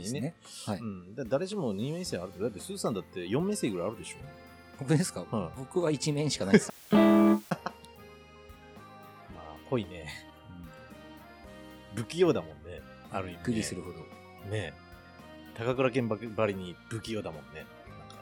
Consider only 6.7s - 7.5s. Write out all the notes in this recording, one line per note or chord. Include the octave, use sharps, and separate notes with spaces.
G#3 D4 E4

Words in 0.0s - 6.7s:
そうですね。はい。うん。だ誰しも二面性あるって。だってスーさんだって四面性ぐらいあるでしょ。僕ですか？はい僕は一面しかないです。